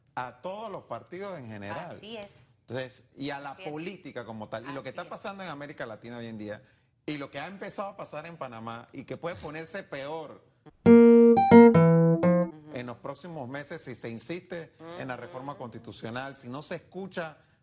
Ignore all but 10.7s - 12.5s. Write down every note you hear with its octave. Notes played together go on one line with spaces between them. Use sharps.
A#3
G5
A#3
E3
F3